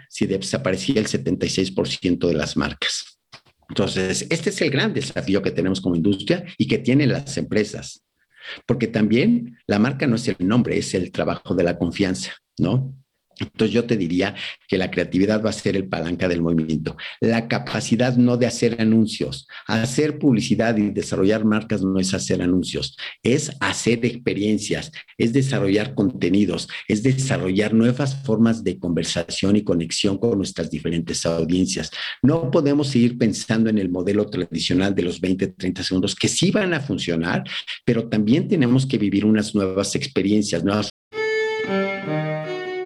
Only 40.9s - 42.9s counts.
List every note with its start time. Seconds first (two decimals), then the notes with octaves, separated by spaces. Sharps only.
41.14 A4
41.67 G3
42.05 D#3
42.47 F#4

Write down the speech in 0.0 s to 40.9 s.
si desaparecía el 76% de las marcas. Entonces, este es el gran desafío que tenemos como industria y que tienen las empresas, porque también la marca no es el nombre, es el trabajo de la confianza, ¿no? Entonces yo te diría que la creatividad va a ser el palanca del movimiento. La capacidad no de hacer anuncios. Hacer publicidad y desarrollar marcas no es hacer anuncios, es hacer experiencias, es desarrollar contenidos, es desarrollar nuevas formas de conversación y conexión con nuestras diferentes audiencias. No podemos seguir pensando en el modelo tradicional de los 20, 30 segundos que sí van a funcionar, pero también tenemos que vivir unas nuevas experiencias, nuevas